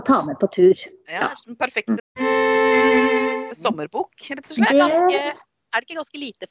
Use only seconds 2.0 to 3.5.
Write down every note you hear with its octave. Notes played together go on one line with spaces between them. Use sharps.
C4 A4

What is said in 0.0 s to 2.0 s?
å ta med på tur. Ja, en perfekte